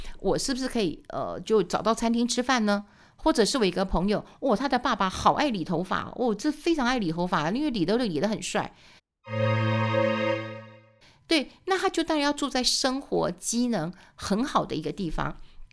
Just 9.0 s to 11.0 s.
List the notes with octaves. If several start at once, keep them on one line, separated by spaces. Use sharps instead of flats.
A2 C5 C#5 A#5 C6 D#6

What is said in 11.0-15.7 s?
对，那他就当然要住在生活机能很好的一个地方。